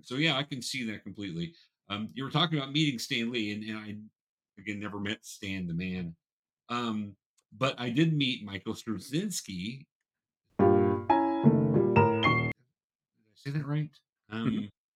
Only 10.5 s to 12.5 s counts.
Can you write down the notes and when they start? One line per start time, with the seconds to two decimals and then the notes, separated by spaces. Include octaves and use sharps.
10.59 G2 A#2 F4 G4
11.09 C#4 E4 G#5 A#5
11.44 F#1 D#3 A3
11.74 A#2 G3
11.96 A2 A#4 A#5 E7
12.23 D#1 C#6 C7 G7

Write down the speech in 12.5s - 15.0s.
Did I say that right? Um.